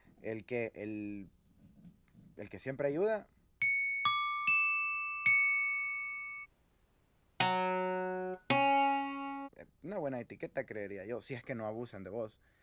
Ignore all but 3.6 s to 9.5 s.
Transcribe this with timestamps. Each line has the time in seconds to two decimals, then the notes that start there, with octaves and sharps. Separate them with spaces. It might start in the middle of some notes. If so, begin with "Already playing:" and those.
3.62 C#7
4.05 D6
4.47 E7
5.26 C#7
7.40 F#3
8.50 C#4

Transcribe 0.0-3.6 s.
el que el, el que siempre ayuda.